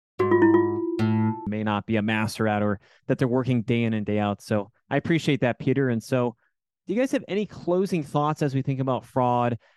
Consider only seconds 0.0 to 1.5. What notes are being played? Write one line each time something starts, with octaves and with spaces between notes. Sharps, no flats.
G#2 F#4
F4
E4
F4
A2